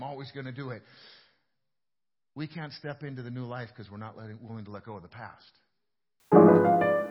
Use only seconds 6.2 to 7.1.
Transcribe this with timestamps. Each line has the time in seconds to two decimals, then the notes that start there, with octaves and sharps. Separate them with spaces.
6.32 A1 G#2 F3 G#3 G#4
6.48 B4
6.64 F5
6.81 D5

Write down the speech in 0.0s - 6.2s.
always going to do it. We can't step into the new life because we're not letting, willing to let go of the past.